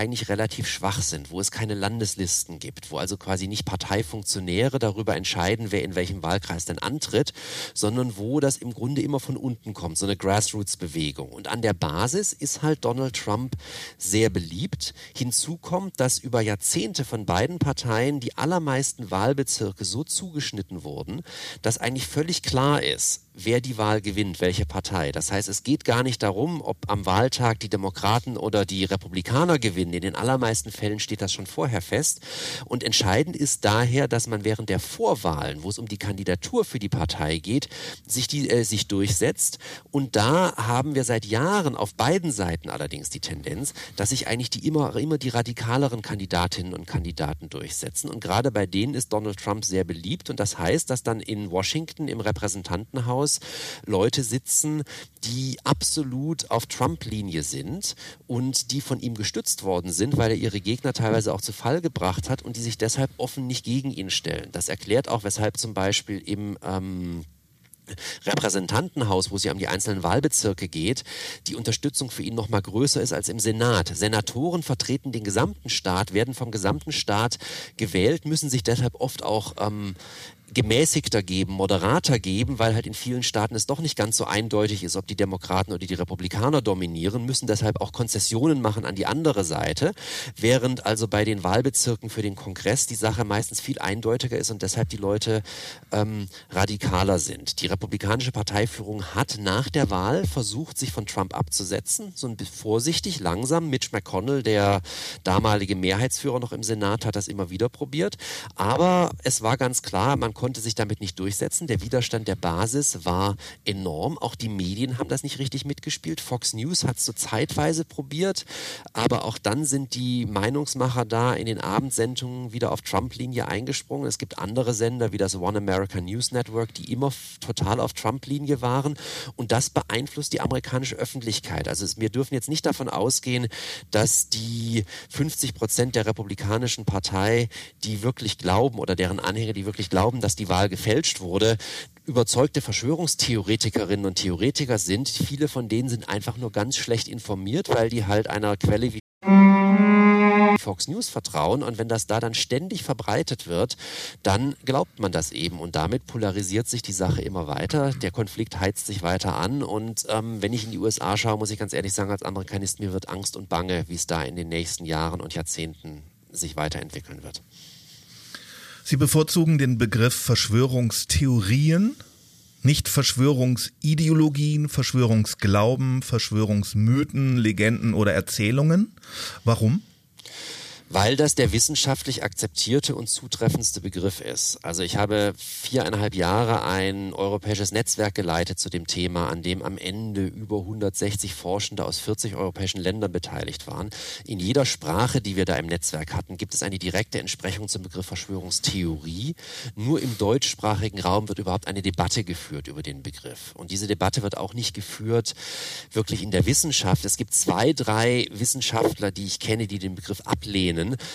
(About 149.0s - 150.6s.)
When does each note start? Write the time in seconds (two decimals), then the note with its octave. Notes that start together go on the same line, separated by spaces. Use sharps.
149.25 G3
149.71 G#3